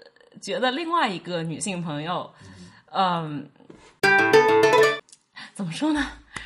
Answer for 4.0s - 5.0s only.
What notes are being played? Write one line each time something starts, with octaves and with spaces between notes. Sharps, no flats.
G3 G4
A2
B3 A4
A2
A3 A4
B4
A3
D5